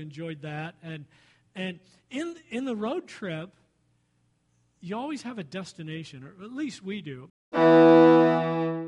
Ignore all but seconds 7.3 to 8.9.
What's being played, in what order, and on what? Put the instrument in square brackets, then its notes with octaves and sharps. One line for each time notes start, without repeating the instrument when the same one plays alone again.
[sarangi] E3 [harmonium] B3 E4 B4